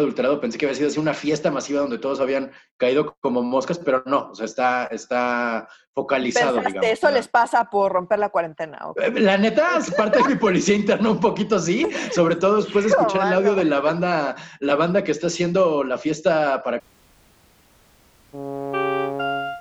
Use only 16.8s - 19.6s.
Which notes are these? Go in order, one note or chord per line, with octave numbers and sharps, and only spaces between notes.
C#3
G4
F5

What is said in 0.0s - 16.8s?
adulterado, pensé que había sido así una fiesta masiva donde todos habían caído como moscas, pero no, o sea, está, está focalizado, Pensaste, digamos. eso ¿verdad? les pasa por romper la cuarentena. Eh, La neta, es parte de mi policía interna un poquito sí, sobre todo después de escuchar el audio de la banda, la banda que está haciendo la fiesta para